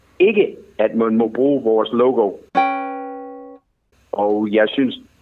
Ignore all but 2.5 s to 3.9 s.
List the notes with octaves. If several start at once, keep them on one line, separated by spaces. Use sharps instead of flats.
C#4 B4 G5